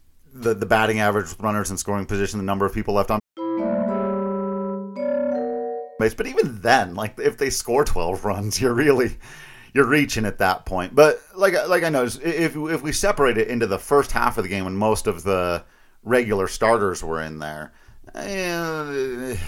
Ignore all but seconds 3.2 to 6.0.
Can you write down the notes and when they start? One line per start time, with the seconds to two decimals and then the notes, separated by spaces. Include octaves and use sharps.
3.37 E4 C5 B5
3.57 G3 A3 A#3 C5 D5 E5
3.88 G3 G4 G#4 C#5 B5 E6
4.96 B3 C#5 D5
5.32 A#4 F#5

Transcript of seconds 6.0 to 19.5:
base. But even then, like if they score 12 runs, you're really you're reaching at that point. But like like I know, if if we separate it into the first half of the game when most of the regular starters were in there,